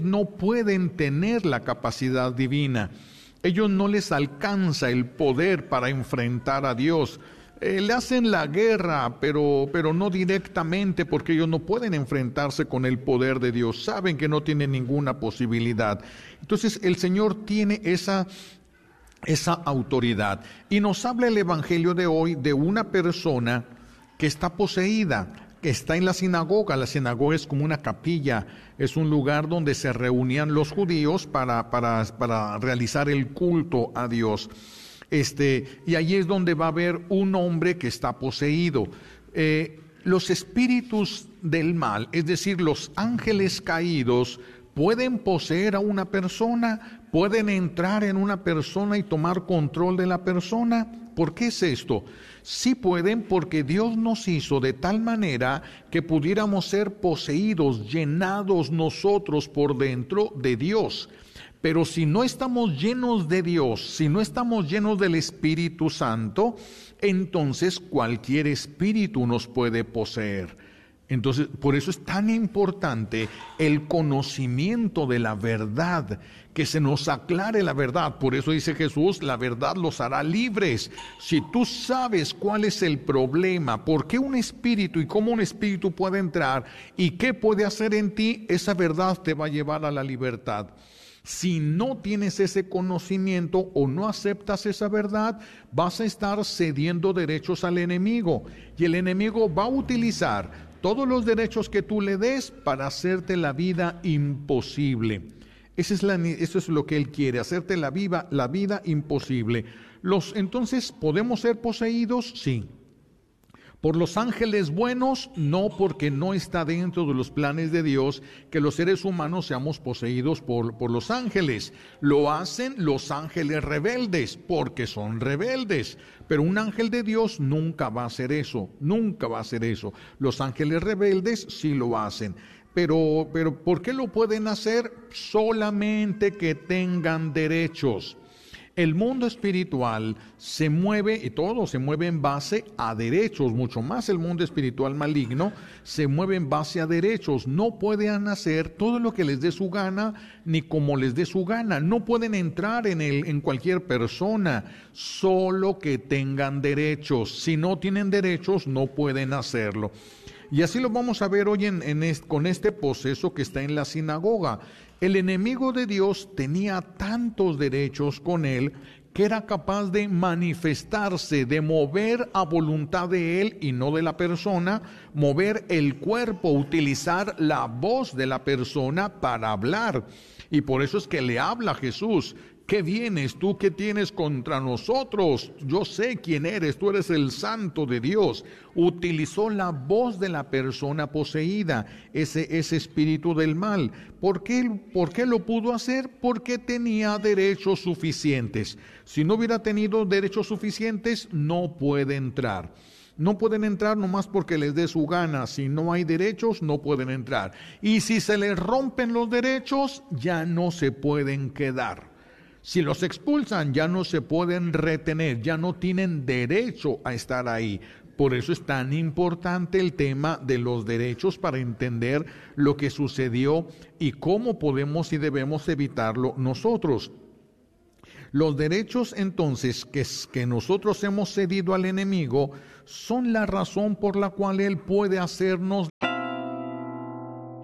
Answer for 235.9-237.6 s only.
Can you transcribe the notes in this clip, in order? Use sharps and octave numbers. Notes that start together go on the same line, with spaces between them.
B2 C4 E4 E5 F5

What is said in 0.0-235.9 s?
no pueden tener la capacidad divina ellos no les alcanza el poder para enfrentar a Dios. Eh, le hacen la guerra, pero, pero no directamente porque ellos no pueden enfrentarse con el poder de Dios. Saben que no tienen ninguna posibilidad. Entonces el Señor tiene esa, esa autoridad. Y nos habla el Evangelio de hoy de una persona que está poseída está en la sinagoga. La sinagoga es como una capilla, es un lugar donde se reunían los judíos para, para, para realizar el culto a Dios. Este, y allí es donde va a haber un hombre que está poseído. Eh, los espíritus del mal, es decir, los ángeles caídos, pueden poseer a una persona, pueden entrar en una persona y tomar control de la persona. ¿Por qué es esto? Sí pueden porque Dios nos hizo de tal manera que pudiéramos ser poseídos, llenados nosotros por dentro de Dios. Pero si no estamos llenos de Dios, si no estamos llenos del Espíritu Santo, entonces cualquier espíritu nos puede poseer. Entonces, por eso es tan importante el conocimiento de la verdad, que se nos aclare la verdad. Por eso dice Jesús, la verdad los hará libres. Si tú sabes cuál es el problema, por qué un espíritu y cómo un espíritu puede entrar y qué puede hacer en ti, esa verdad te va a llevar a la libertad. Si no tienes ese conocimiento o no aceptas esa verdad, vas a estar cediendo derechos al enemigo y el enemigo va a utilizar todos los derechos que tú le des para hacerte la vida imposible. Eso es, lo que Él quiere, hacerte la, vida, la vida imposible. Los, entonces, ¿podemos ser poseídos? Sí. Por los ángeles buenos, no porque no está dentro de los planes de Dios que los seres humanos seamos poseídos por, por los ángeles. Lo hacen los ángeles rebeldes porque son rebeldes. Pero un ángel de Dios nunca va a hacer eso, nunca va a hacer eso. Los ángeles rebeldes sí lo hacen. Pero, pero ¿por qué lo pueden hacer? Solamente que tengan derechos. El mundo espiritual se mueve, y todo se mueve en base a derechos, mucho más el mundo espiritual maligno, se mueve en base a derechos. No pueden hacer todo lo que les dé su gana, ni como les dé su gana. No pueden entrar en, el, en cualquier persona, solo que tengan derechos. Si no tienen derechos, no pueden hacerlo. Y así lo vamos a ver hoy en, con este proceso que está en la sinagoga. El enemigo de Dios tenía tantos derechos con él que era capaz de manifestarse, de mover a voluntad de él y no de la persona, mover el cuerpo, utilizar la voz de la persona para hablar. Y por eso es que le habla Jesús. ¿Qué vienes tú? ¿Qué tienes contra nosotros? Yo sé quién eres, tú eres el santo de Dios. Utilizó la voz de la persona poseída, ese, ese espíritu del mal. ¿Por qué, ¿Por qué lo pudo hacer? Porque tenía derechos suficientes. Si no hubiera tenido derechos suficientes, no puede entrar. No pueden entrar nomás porque les dé su gana. Si no hay derechos, no pueden entrar. Y si se les rompen los derechos, ya no se pueden quedar. Si los expulsan, ya no se pueden retener, ya no tienen derecho a estar ahí. Por eso es tan importante el tema de los derechos para entender lo que sucedió y cómo podemos y debemos evitarlo nosotros. Los derechos entonces que, que nosotros hemos cedido al enemigo son la razón por la cual él puede hacernos